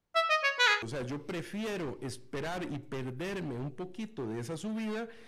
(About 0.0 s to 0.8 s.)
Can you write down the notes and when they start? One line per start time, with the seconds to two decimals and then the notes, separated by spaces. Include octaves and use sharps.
0.15 E5
0.30 D#5
0.44 C#5
0.59 B4
0.67 G#4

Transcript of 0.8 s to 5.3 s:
O sea, yo prefiero esperar y perderme un poquito de esa subida,